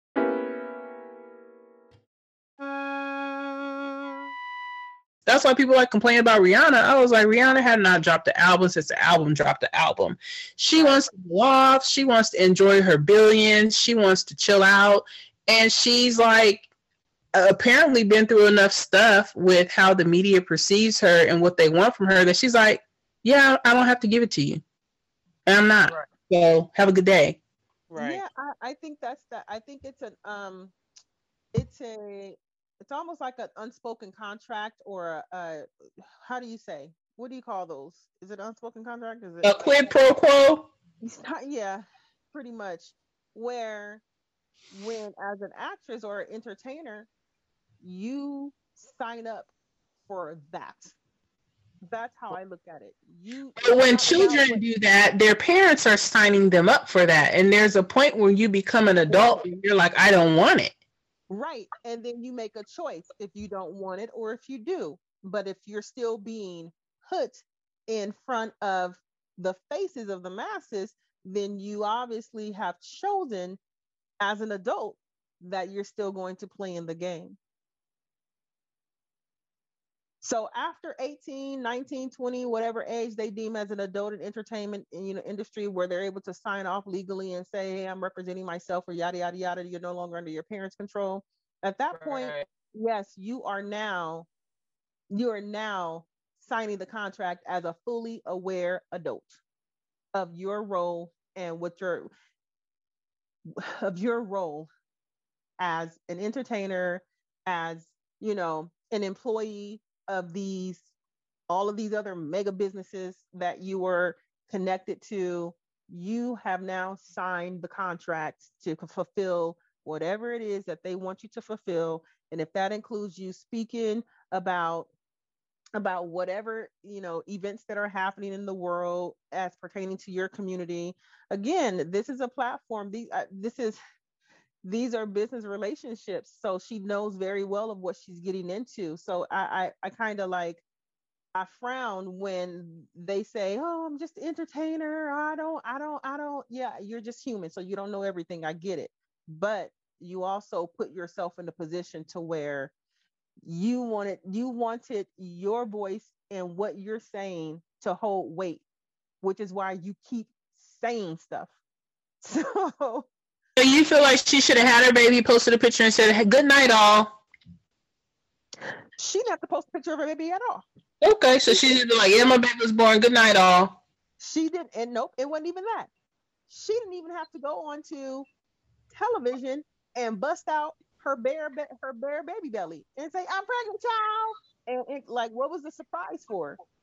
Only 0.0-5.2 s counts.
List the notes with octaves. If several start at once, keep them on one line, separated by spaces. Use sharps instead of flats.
A#3 B3 C#4 E4 G4
C#4 G#5
B5